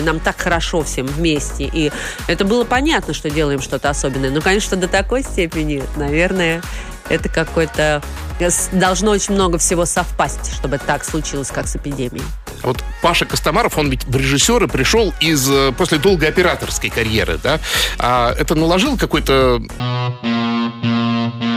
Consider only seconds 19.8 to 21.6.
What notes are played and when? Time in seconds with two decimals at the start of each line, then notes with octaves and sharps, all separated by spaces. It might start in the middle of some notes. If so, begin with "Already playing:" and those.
Already playing: B2
20.24 A#2
20.83 A#2
21.41 A#2